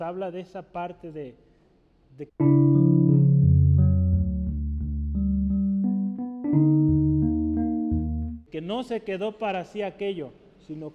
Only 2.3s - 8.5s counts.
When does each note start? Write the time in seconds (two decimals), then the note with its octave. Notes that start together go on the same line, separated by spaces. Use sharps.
2.40 C#3 D4 E4
2.75 F3
3.09 C#3
3.43 F2
3.78 F#3
4.13 D2
4.46 D2
4.81 D2
5.15 G3
5.50 G3
5.84 B3
6.19 B3
6.44 D4
6.53 D3 D#4
6.89 D#2
7.22 A#3
7.57 A#3
7.92 D#2